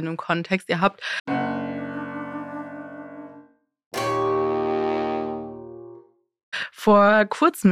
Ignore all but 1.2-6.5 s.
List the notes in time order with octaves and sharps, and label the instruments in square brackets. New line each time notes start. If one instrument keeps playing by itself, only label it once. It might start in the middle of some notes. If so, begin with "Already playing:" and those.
[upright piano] F#1 F#5 [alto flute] D4
[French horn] D#2 [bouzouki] A#2 G4 C#5